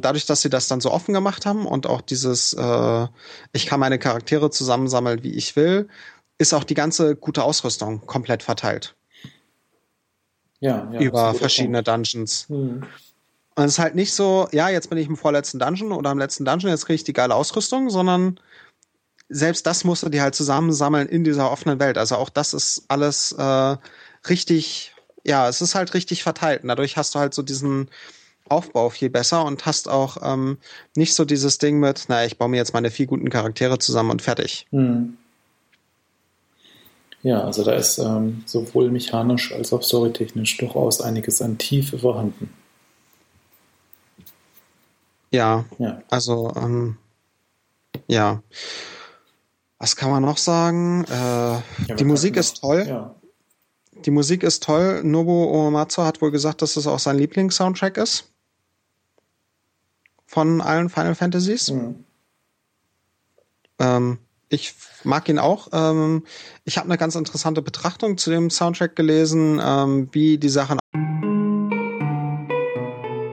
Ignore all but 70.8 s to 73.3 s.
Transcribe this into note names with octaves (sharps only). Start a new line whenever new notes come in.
D#3
G#3
A#4
D3
B4
B2
A4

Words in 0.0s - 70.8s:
dadurch, dass sie das dann so offen gemacht haben und auch dieses, äh, ich kann meine Charaktere zusammensammeln, wie ich will, ist auch die ganze gute Ausrüstung komplett verteilt. Ja, ja über verschiedene Dungeons. Mhm. Und es ist halt nicht so, ja, jetzt bin ich im vorletzten Dungeon oder im letzten Dungeon, jetzt kriege ich die geile Ausrüstung, sondern selbst das musst du dir halt zusammensammeln in dieser offenen Welt. Also auch das ist alles äh, richtig, ja, es ist halt richtig verteilt. Und dadurch hast du halt so diesen Aufbau viel besser und hast auch ähm, nicht so dieses Ding mit, naja, ich baue mir jetzt meine vier guten Charaktere zusammen und fertig. Hm. Ja, also da ist ähm, sowohl mechanisch als auch storytechnisch durchaus einiges an Tiefe vorhanden. Ja, ja. also ähm, ja. Was kann man noch sagen? Äh, ja, die Musik ist toll. Ja. Die Musik ist toll. Nobuo Uematsu hat wohl gesagt, dass es auch sein Lieblings-Soundtrack ist. Von allen Final Fantasies. Mhm. Ähm, ich mag ihn auch. Ähm, ich habe eine ganz interessante Betrachtung zu dem Soundtrack gelesen, ähm, wie die Sachen